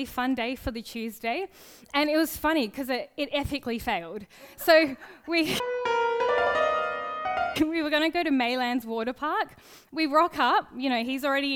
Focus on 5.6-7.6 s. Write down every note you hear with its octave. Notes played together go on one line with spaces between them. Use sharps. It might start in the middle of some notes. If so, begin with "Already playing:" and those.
Already playing: B4
A#4
B4
D5
F5
D5
D#5
F#5
F5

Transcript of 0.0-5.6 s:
fun day for the Tuesday. And it was funny because it, it epically failed. So we,